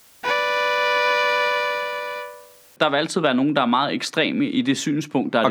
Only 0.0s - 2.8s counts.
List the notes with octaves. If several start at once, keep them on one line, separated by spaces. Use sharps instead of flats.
B4 D5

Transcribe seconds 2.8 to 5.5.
Der vil altid være nogen, der er meget ekstreme i det synspunkt, der er Og